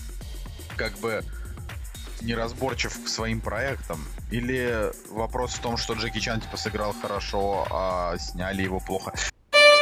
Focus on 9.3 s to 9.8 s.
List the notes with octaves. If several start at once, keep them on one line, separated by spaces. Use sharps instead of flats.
D5